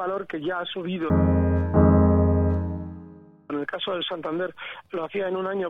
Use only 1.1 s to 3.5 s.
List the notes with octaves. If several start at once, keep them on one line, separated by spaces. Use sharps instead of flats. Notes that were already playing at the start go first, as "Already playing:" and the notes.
Already playing: F2 D#3 G#3
F2 D#3 G#3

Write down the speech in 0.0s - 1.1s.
valor que ya ha subido,